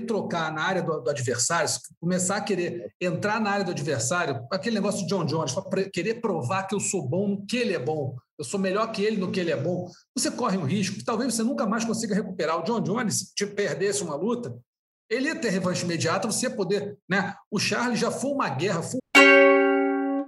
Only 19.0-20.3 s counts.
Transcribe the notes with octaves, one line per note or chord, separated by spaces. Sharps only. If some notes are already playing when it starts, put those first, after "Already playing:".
C#4 G4 C#5